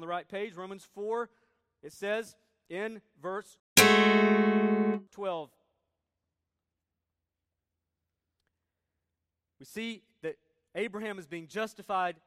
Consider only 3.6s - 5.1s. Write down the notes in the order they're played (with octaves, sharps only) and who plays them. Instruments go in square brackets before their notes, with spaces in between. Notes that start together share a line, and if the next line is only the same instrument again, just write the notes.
[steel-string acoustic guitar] G#3 A3 F#4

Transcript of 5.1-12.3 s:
12. We see that Abraham is being justified